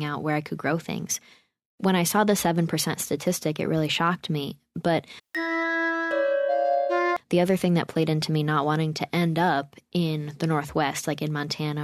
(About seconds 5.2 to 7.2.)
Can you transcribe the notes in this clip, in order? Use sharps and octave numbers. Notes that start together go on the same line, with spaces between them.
E4 A#6 B6
C#5 D5
F5
F4